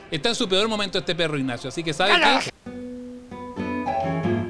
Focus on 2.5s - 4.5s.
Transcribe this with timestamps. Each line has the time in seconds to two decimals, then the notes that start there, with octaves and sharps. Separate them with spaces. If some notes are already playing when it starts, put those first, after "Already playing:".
2.66 B3
3.31 B3
3.56 B3 D4 E4 A4
3.86 D#2 C#5 E5 G5 G#5
4.02 D#3 E3 C#4 G#4
4.23 G#2 F3 G#3 A#3 E4 F4